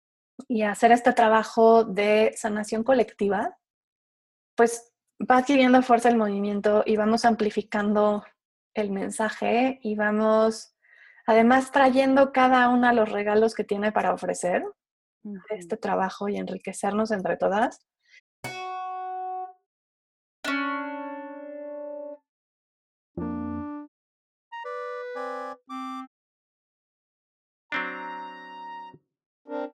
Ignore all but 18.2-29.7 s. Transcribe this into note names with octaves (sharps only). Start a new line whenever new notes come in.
F#4
C#4 D4
F2 A#3 D4
A#5
B4 D5
C4 D5 G#5
C4 D6
F#3 C4 D4 A#5
C4 D4 A#4